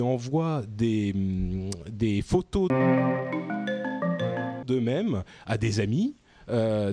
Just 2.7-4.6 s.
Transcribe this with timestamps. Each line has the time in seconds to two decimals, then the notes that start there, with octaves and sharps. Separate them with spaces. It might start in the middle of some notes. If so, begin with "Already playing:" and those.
Already playing: C3
2.80 F3
2.98 F3
3.15 F3
3.33 D#4
3.50 G#3
3.67 C5
3.85 C4
4.02 F3
4.19 A#2 C5
4.37 C4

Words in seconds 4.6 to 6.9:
d'eux-mêmes à des amis, euh,